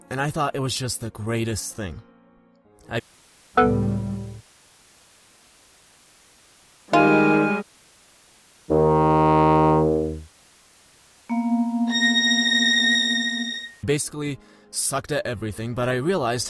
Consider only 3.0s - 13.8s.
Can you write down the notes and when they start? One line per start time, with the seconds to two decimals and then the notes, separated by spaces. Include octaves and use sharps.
3.57 C#2 A2 G3 B3 A4 B4
6.93 D#3 G3 G#3 F4 G#5 F6
8.71 D#2 D#3
11.29 A#3 B3 F5
11.91 A#6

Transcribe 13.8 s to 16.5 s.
basically sucked at everything, but I realized,